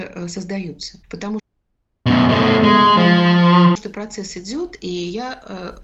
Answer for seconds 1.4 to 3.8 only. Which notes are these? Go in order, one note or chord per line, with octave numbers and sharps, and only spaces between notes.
F#2 B2
B2 A3
G#3
F3